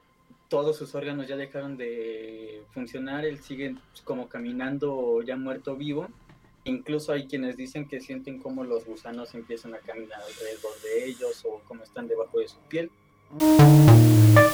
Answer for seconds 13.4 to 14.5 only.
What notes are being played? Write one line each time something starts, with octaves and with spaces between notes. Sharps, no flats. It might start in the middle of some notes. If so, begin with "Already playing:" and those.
Already playing: D#4
D3
A#2
A2
D5